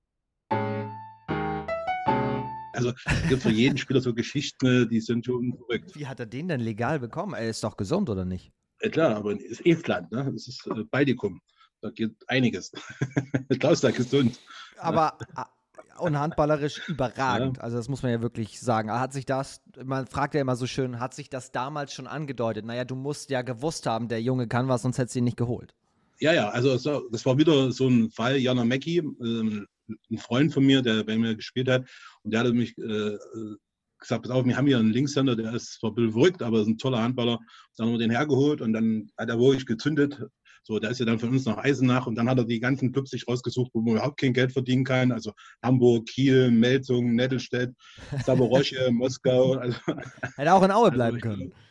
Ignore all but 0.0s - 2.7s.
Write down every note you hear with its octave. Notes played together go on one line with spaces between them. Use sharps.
A2 G#3 C#4 A5
D#2 D#3 G#3
E5
F#5
C#2 B2 G#3 C#4 A5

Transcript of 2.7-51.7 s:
Also es gibt für jeden Spieler so Geschichten, die sind schon verrückt. Wie hat er den denn legal bekommen? Er ist doch gesund, oder nicht? Ja, klar, aber es ist Estland, ne? Das ist äh, Baltikum. Da geht einiges. Klaus da gesund. Aber und handballerisch überragend. Ja. Also das muss man ja wirklich sagen. Hat sich das, man fragt ja immer so schön, hat sich das damals schon angedeutet? Naja, du musst ja gewusst haben, der Junge kann was, sonst hättest du ihn nicht geholt. Ja, ja, also das war wieder so ein Fall, Jana Mecki, äh, ein Freund von mir, der bei mir gespielt hat, und der hat mich äh, gesagt, pass auf, wir haben hier einen Linkshänder, der ist zwar ein bisschen verrückt, aber ist ein toller Handballer. Dann haben wir den hergeholt und dann hat er wirklich gezündet. So, der ist ja dann von uns nach Eisenach und dann hat er die ganzen Clubs sich rausgesucht, wo man überhaupt kein Geld verdienen kann. Also Hamburg, Kiel, Melzung, Nettelstedt, Saborosche, Moskau. Also, Hätte auch in Aue bleiben also, können.